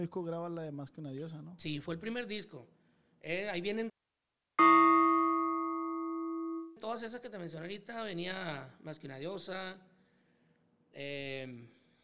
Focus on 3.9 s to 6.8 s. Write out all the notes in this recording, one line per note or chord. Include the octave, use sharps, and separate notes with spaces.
E4 C#6 D#6 C7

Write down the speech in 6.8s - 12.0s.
todas esas que te mencioné ahorita. Venía Más que una diosa. eh,